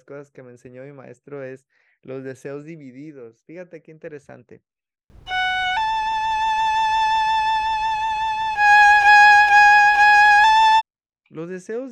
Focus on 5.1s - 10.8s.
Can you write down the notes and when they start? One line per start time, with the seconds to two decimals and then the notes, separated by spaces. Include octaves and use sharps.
5.30 F#5
5.77 A5
8.57 G#5
9.04 G#5
9.50 G#5
9.98 G#5
10.44 A5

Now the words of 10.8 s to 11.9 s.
Los deseos